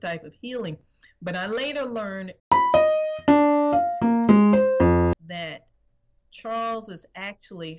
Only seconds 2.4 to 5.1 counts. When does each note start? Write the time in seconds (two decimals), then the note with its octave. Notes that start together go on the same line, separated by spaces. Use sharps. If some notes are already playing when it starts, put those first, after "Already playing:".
2.52 B5
2.74 D#5
3.28 D4
3.73 F5
4.02 A#3
4.29 G#3
4.53 C5
4.80 F2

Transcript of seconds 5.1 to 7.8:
that Charles is actually